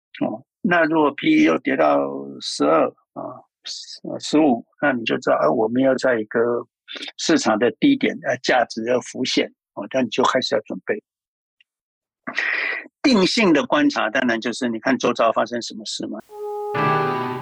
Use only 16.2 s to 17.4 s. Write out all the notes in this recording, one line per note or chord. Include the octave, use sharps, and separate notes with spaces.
G#4
B2 D3 D#3 A3 D4 E4 G4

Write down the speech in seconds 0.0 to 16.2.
哦。那如果 P/E 又跌到 十二啊，十五，那你就知道，啊，我们要在一个市场的低点，呃，价值要浮现，哦，那你就开始要准备。定性的观察，当然就是你看周遭发生什么事嘛。